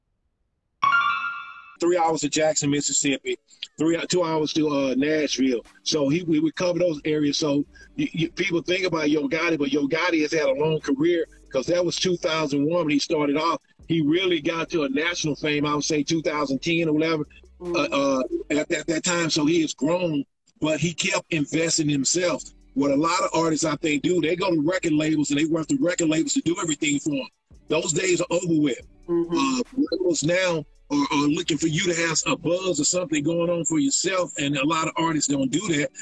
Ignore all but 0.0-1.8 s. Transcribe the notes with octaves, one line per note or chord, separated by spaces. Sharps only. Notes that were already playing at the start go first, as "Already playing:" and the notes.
C#6
F6
D6
E6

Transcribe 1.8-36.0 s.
Three hours to Jackson, Mississippi. Three two hours to uh, Nashville. So he we would cover those areas. So you, you, people think about Yo Gotti, but Yo Gotti has had a long career because that was 2001 when he started off. He really got to a national fame. I would say 2010 or whatever uh, uh, at, at that time. So he has grown, but he kept investing himself. What a lot of artists I think do, they go to record labels and they work through record labels to do everything for them. Those days are over with. Mm-hmm. Uh, labels now are, are, looking for you to have a buzz or something going on for yourself, and a lot of artists don't do that.